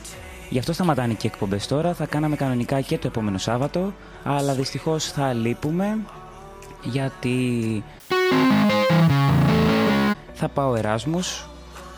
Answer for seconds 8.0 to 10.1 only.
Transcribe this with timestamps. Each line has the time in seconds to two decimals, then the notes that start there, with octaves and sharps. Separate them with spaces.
8.11 F#4
8.31 C4
8.50 G#3
8.69 C5
8.90 E3
9.10 C#3
9.28 E2
9.48 A3
9.68 C#4
9.87 G#3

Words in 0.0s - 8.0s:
γι' αυτό σταματάνε και οι εκπομπές τώρα. Θα κάναμε κανονικά και το επόμενο Σάββατο, αλλά δυστυχώς θα λείπουμε γιατί